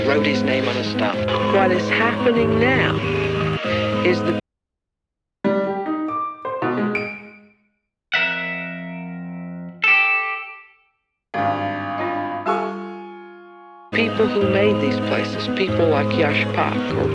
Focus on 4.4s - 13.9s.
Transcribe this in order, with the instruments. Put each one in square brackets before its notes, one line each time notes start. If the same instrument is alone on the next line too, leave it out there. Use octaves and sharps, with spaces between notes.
[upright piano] G3
G4
D#4
D6
C5
B2
G#3
D7
[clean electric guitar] F2 A#4 E5 F#5
G4 A4
[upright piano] G#1 G2
[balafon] D4 F4 D#5
[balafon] G3 G4 A4 [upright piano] F4 G#5 C#6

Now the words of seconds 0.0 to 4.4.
wrote his name on a stone. What is happening now is the